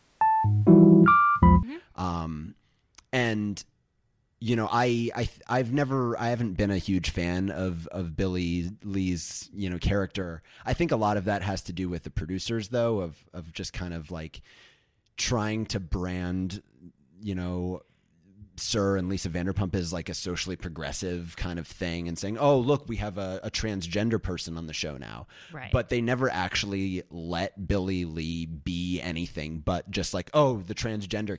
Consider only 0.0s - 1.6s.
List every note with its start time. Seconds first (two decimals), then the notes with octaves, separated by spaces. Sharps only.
0.21 A5
0.44 G#2
0.67 E3 F3 G3 D#4 E4 F#4
1.06 D6 F6
1.42 B1 E2 F3 G#3 B5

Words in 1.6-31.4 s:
Um, and you know, I, I, I've never, I haven't been a huge fan of, of Billie Lee's, you know, character. I think a lot of that has to do with the producers though, of, of just kind of like trying to brand, you know, SUR and Lisa Vanderpump as like a socially progressive kind of thing and saying, oh, look, we have a, a transgender person on the show now. Right. But they never actually let Billie Lee be anything but just like, oh, the transgender